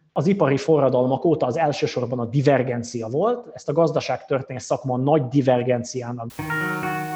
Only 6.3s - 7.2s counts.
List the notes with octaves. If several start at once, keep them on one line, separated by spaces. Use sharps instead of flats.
D#3
A#4
F#3
D#3 F#4